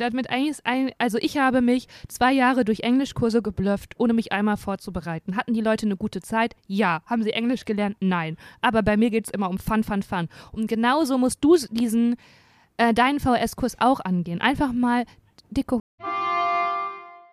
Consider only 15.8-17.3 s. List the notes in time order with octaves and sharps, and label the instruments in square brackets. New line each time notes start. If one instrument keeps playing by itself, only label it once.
[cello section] F4 [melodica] G4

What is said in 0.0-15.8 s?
damit eigentlich, ein, also ich habe mich zwei Jahre durch Englischkurse geblufft, ohne mich einmal vorzubereiten. Hatten die Leute eine gute Zeit? Ja. Haben sie Englisch gelernt? Nein. Aber bei mir geht es immer um Fun, Fun, Fun. Und genauso musst du diesen, äh, deinen VHS-Kurs auch angehen. Einfach mal dicke